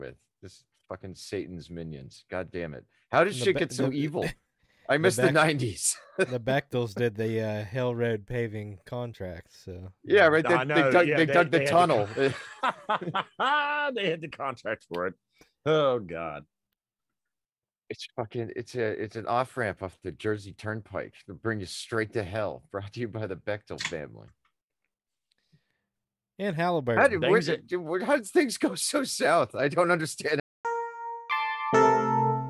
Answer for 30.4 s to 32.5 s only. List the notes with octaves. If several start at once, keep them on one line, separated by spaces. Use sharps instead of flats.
A#4
A5 C6 D6
C3 A3 A4 A#4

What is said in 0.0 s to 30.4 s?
with. This fucking satan's minions. God damn it. How did shit Be- get so the- evil i missed the Beck- 90s the Bechtels did the uh, Hill Road paving contract, so yeah right they, I they dug, yeah, they they- dug the they had tunnel the they had the contract for it. Oh God. It's fucking it's a it's an off ramp off the Jersey Turnpike to bring you straight to hell. Brought to you by the Bechtel family. and Halliburton. How did, where, Things that- did- where- how did things go so south? I don't understand